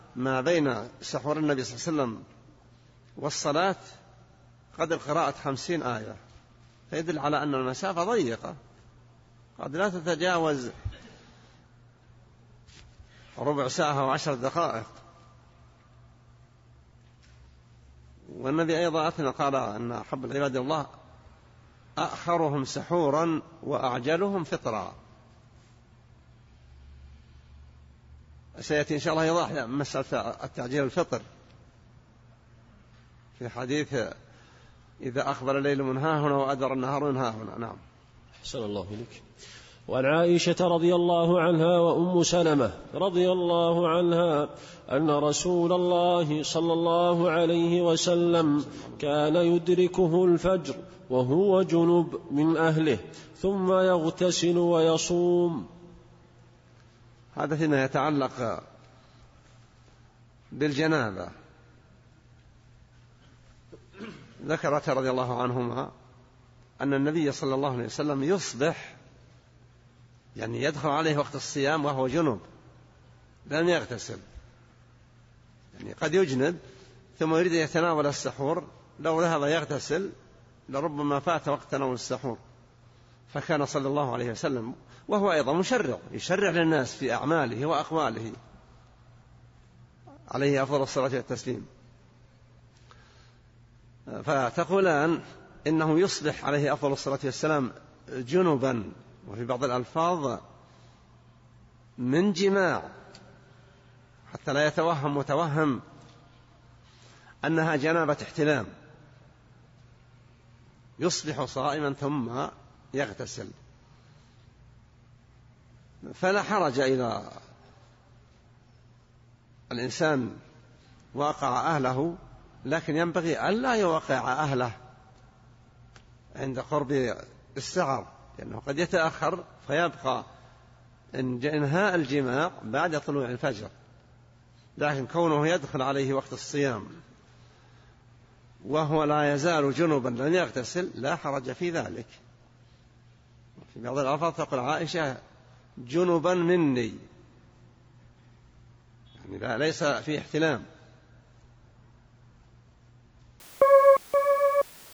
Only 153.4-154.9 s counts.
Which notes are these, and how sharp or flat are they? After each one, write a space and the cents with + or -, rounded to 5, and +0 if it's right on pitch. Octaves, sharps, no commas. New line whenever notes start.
C#5 -10
C#5 +30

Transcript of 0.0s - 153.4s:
ما بين سحور النبي صلى الله عليه وسلم والصلاة قدر قراءة خمسين آية فيدل على أن المسافة ضيقة. قد لا تتجاوز ربع ساعة وعشر دقائق. والنبي أيضا أثنى قال أن أحب العباد الله أأخرهم سحورا وأعجلهم فطرا. سيأتي إن شاء الله يضاح مسألة التعجيل الفطر. في حديث إذا أقبل الليل من ها هنا وأدبر النهار من ها هنا. نعم. أحسن الله إليك. وعن عائشة رضي الله عنها وأم سلمة رضي الله عنها أن رسول الله صلى الله عليه وسلم كان يدركه الفجر وهو جنب من أهله ثم يغتسل ويصوم. هذا فيما يتعلق بالجنابة. ذكرت رضي الله عنهما أن النبي صلى الله عليه وسلم يصبح يعني يدخل عليه وقت الصيام وهو جنوب لم يغتسل. يعني قد يجنب ثم يريد أن يتناول السحور لو ذهب يغتسل لربما فات وقت تناول السحور. فكان صلى الله عليه وسلم وهو أيضا مشرع يشرع للناس في أعماله وأقواله. عليه أفضل الصلاة والتسليم. فتقولان إنه يصبح عليه أفضل الصلاة والسلام جنبا وفي بعض الألفاظ من جماع حتى لا يتوهم متوهم أنها جنابة احتلام. يصبح صائما ثم يغتسل. فلا حرج إذا الإنسان واقع أهله لكن ينبغي ألا يوقع أهله عند قرب السعر. لأنه قد يتأخر فيبقى إنهاء الجماع بعد طلوع الفجر. لكن كونه يدخل عليه وقت الصيام وهو لا يزال جنبا لم يغتسل لا حرج في ذلك. في بعض الألفاظ تقول عائشة جنبا مني. يعني لا ليس في احتلام.